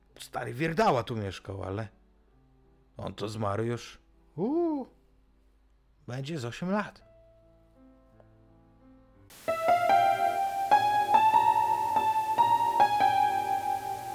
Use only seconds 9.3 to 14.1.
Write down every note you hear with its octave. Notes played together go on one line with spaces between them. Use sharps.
E5
F5
G5
G#5
A5
A#5
A5
A#5
G#5
G5